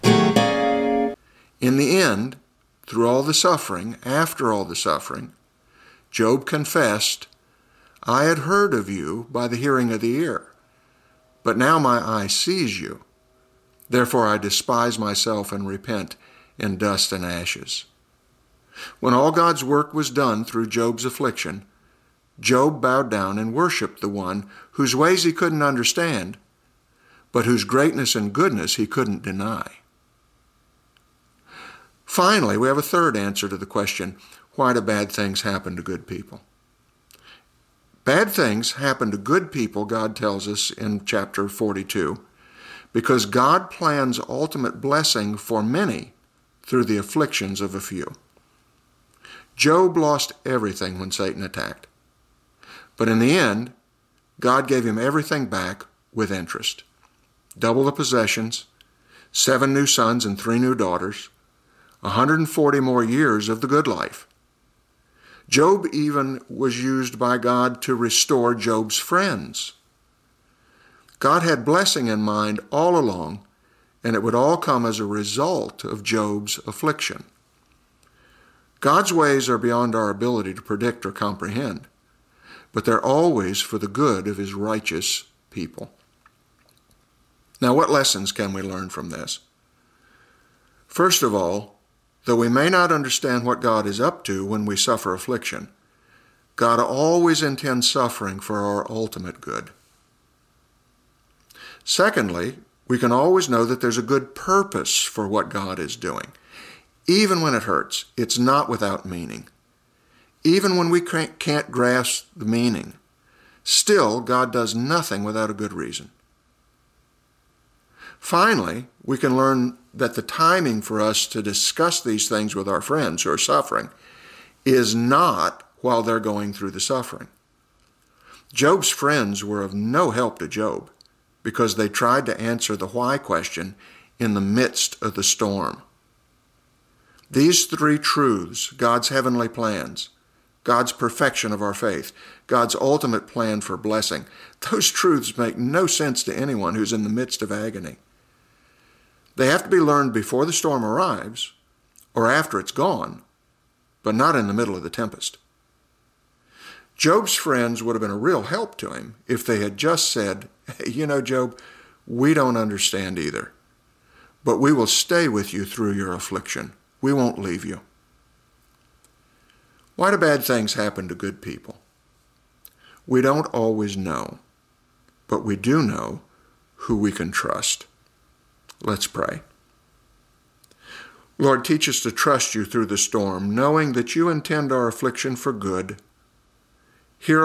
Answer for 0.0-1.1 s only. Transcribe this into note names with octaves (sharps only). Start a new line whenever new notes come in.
A2 D#3 F#3 A3 G4 G#4
A#3 C#4 G#4 D5 F5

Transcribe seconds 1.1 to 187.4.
In the end, through all the suffering, after all the suffering, Job confessed, I had heard of you by the hearing of the ear, but now my eye sees you. Therefore I despise myself and repent in dust and ashes. When all God's work was done through Job's affliction, Job bowed down and worshiped the one whose ways he couldn't understand, but whose greatness and goodness he couldn't deny. Finally, we have a third answer to the question why do bad things happen to good people? Bad things happen to good people, God tells us in chapter 42, because God plans ultimate blessing for many through the afflictions of a few. Job lost everything when Satan attacked. But in the end, God gave him everything back with interest. Double the possessions, seven new sons and three new daughters, 140 more years of the good life. Job even was used by God to restore Job's friends. God had blessing in mind all along, and it would all come as a result of Job's affliction. God's ways are beyond our ability to predict or comprehend, but they're always for the good of his righteous people. Now, what lessons can we learn from this? First of all, though we may not understand what God is up to when we suffer affliction, God always intends suffering for our ultimate good. Secondly, we can always know that there's a good purpose for what God is doing. Even when it hurts, it's not without meaning. Even when we can't grasp the meaning, still, God does nothing without a good reason. Finally, we can learn that the timing for us to discuss these things with our friends who are suffering is not while they're going through the suffering. Job's friends were of no help to Job because they tried to answer the why question in the midst of the storm. These three truths God's heavenly plans, God's perfection of our faith, God's ultimate plan for blessing those truths make no sense to anyone who's in the midst of agony. They have to be learned before the storm arrives or after it's gone, but not in the middle of the tempest. Job's friends would have been a real help to him if they had just said, You know, Job, we don't understand either, but we will stay with you through your affliction. We won't leave you. Why do bad things happen to good people? We don't always know, but we do know who we can trust. Let's pray. Lord, teach us to trust you through the storm, knowing that you intend our affliction for good. Hear